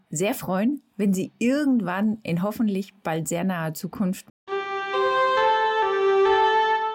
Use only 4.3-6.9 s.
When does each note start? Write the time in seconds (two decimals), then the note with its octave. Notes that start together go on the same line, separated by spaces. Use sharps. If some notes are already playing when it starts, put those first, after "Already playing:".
4.48 G4
4.93 C5
5.37 A4
5.82 G4
6.25 A4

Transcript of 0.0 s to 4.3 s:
sehr freuen, wenn sie irgendwann in hoffentlich bald sehr naher Zukunft